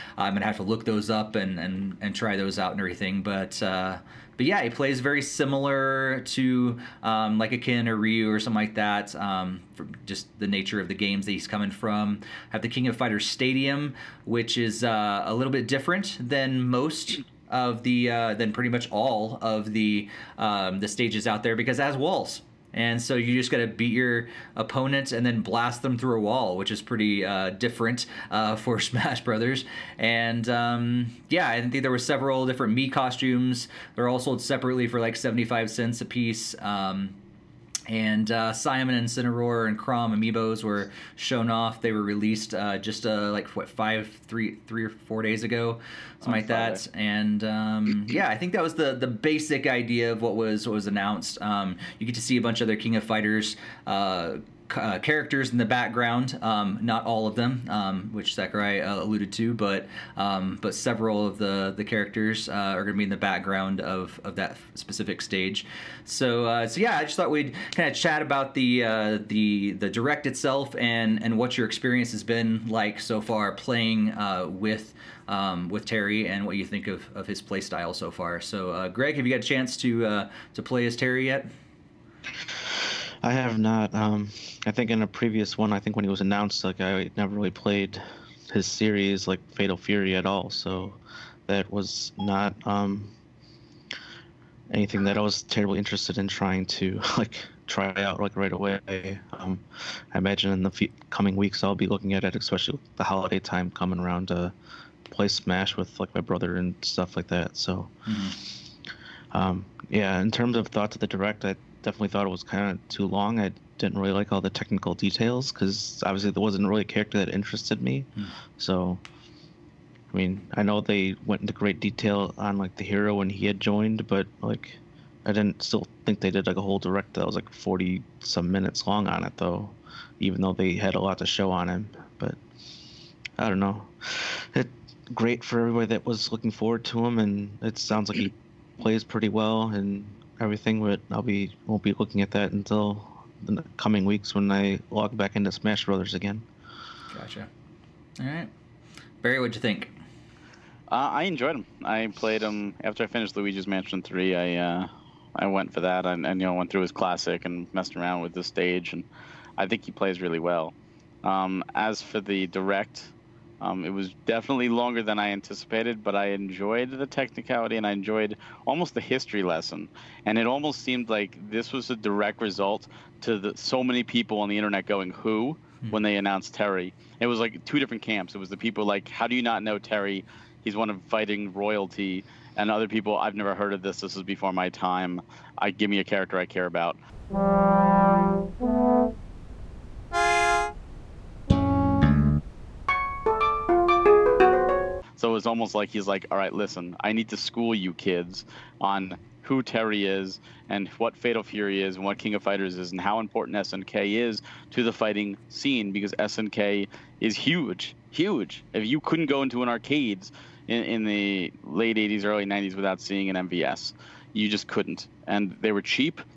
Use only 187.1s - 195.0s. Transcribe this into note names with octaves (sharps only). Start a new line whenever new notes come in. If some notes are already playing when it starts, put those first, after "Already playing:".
F3 G3
A3 B3
F4 G#4
F2 A2 A3 C#4
D2 G#3 A3
C#6
A4
D6
F4
D6
G#4
B4
F#4
C5
C#5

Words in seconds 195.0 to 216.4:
So it was almost like he's like, all right, listen, I need to school you kids on who Terry is and what Fatal Fury is and what King of Fighters is and how important SNK is to the fighting scene because SNK is huge, huge. If you couldn't go into an arcades in, in the late 80s, early 90s without seeing an MVS, you just couldn't. And they were cheap,